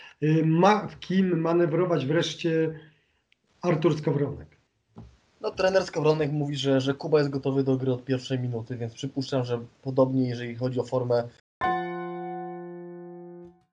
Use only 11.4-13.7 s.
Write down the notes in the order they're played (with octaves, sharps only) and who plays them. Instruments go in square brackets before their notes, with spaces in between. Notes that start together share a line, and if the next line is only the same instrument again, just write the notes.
[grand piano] F3 A6 [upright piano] F#5 C6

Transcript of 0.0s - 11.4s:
y, ma w kim manewrować wreszcie Artur Skowronek. No, trener Skowronek mówi, że, że Kuba jest gotowy do gry od pierwszej minuty, więc przypuszczam, że podobnie jeżeli chodzi o formę,